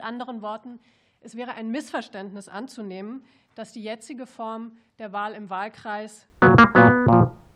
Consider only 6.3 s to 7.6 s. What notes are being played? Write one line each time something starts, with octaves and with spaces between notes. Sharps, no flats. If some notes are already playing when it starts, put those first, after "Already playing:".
A#2 F#3 B3
A#3
A#2 F#3 B3
A#2 F3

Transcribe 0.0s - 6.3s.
anderen Worten, es wäre ein Missverständnis anzunehmen, dass die jetzige Form der Wahl im Wahlkreis